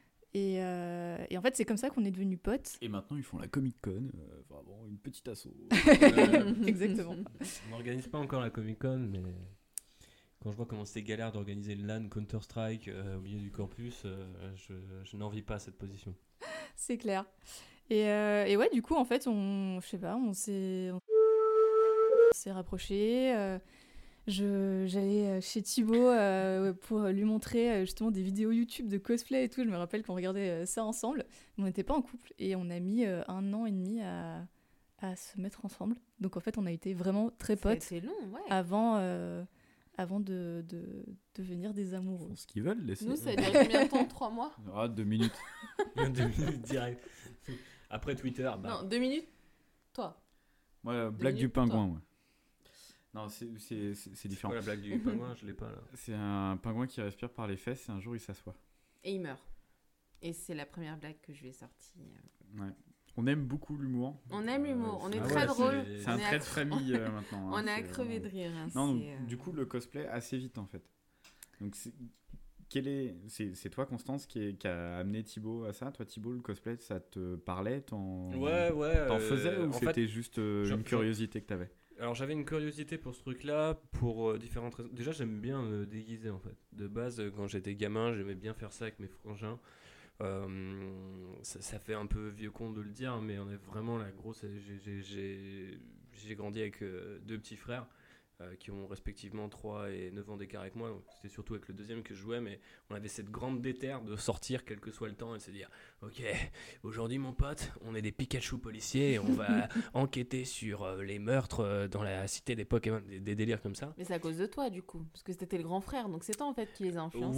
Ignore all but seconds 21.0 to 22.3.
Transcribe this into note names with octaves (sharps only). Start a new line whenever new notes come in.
A4
C5
A#4